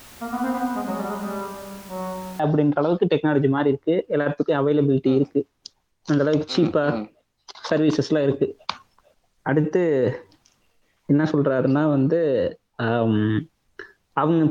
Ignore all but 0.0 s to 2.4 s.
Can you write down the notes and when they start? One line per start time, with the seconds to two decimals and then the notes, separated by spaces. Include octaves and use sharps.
0.21 A#3
0.32 B3
0.44 C4
0.54 B3
0.76 G#3
0.88 F#3
0.99 G3
1.09 G#3
1.20 G3
1.87 F#3